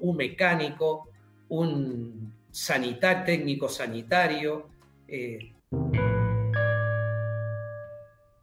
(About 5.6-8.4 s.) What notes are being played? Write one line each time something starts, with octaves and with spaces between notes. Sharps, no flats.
E2 C3 D#3
A#1 A2 B4
D5 G#6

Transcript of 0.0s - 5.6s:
un mecánico, un técnico sanitario, eh,